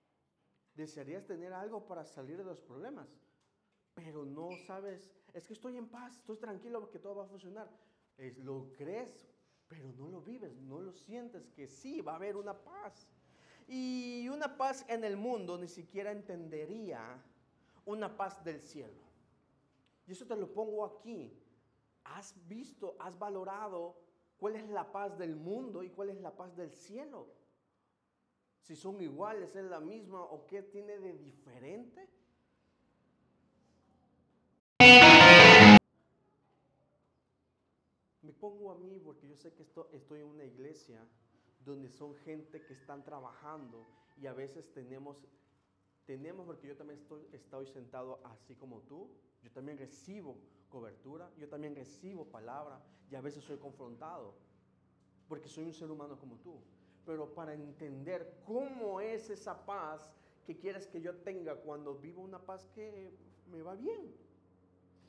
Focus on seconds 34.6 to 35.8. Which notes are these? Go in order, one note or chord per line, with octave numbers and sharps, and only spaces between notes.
B3
E3 D#4
F3
A3 B3
G#2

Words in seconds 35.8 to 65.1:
Me pongo a mí porque yo sé que estoy en una iglesia donde son gente que están trabajando y a veces tenemos, tenemos porque yo también estoy, estoy sentado así como tú, yo también recibo cobertura, yo también recibo palabra y a veces soy confrontado porque soy un ser humano como tú. Pero para entender cómo es esa paz que quieres que yo tenga cuando vivo una paz que me va bien,